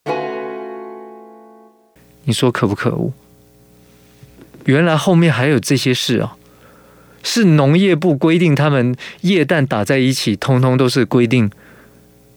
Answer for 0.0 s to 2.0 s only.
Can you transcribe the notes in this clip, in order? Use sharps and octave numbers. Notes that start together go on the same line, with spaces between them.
A3 C#4 F4 F#4 B4 G#5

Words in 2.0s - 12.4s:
你说可不可恶？原来后面还有这些事啊！是农业部规定，他们液氮打在一起，通通都是规定，